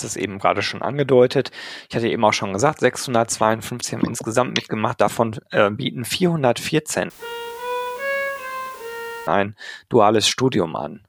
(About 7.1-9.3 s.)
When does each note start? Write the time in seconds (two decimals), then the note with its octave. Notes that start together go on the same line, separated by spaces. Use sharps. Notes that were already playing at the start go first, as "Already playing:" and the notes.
7.20 A#4
7.59 B4
7.99 C#5
8.39 C5
8.78 A#4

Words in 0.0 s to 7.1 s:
es eben gerade schon angedeutet. Ich hatte eben auch schon gesagt, 652 haben insgesamt mitgemacht. Davon äh, bieten 414